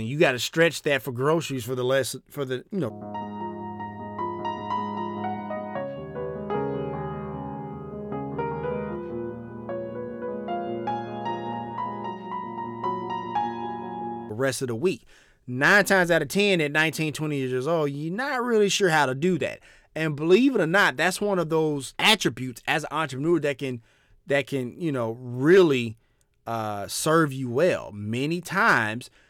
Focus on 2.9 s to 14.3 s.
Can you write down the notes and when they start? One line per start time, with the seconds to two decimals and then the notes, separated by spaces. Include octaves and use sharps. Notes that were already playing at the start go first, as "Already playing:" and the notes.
Already playing: G#2 F3
3.01 G#2
3.14 A#5
3.21 G#3
3.39 F3 A#5
3.60 G#2
3.79 G#2 A#5
3.99 G#3
4.18 F3 B5
4.39 G#2
4.45 A#5
4.57 G#2
4.70 B5
4.77 G#3
4.97 F3 A#5
5.16 G#2
5.24 F#5
5.37 G#2
5.50 D#5
5.56 G#3
5.75 C#3 C#5
5.96 D#2
6.15 D#2 B4
6.35 G#3
6.50 G#4
6.54 C#3 A#4
6.74 D#2
6.93 D#2
7.13 G#3
7.33 C#3
7.53 D#2
7.72 D#2
7.93 G#3
8.12 C#3 G#4
8.32 D#2
8.38 A#4
8.51 D#2
8.63 B4
8.71 G#3
8.90 F3
9.10 A#2
9.30 A#2
9.49 G#3
9.68 F3 C#5
9.88 A#2
9.95 B4
10.08 A#2
10.22 B4
10.28 G#3
10.48 F3 F5
10.67 A#2
10.87 A#2 G#5
11.07 G#3
11.25 F3 A#5
11.46 A#2
11.53 A#5
11.65 A#2
11.78 B5
11.85 G#3
12.04 F#3 A#5
12.24 F#3
12.31 B5
12.43 A#2
12.58 A#5
12.64 A#2
12.83 F#3 B5
13.02 F#3
13.10 A#5
13.23 A#2
13.35 G#5
13.42 A#2
13.62 F#3
13.82 F#3
14.01 A#2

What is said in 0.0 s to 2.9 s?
and you got to stretch that for groceries for the less for the you know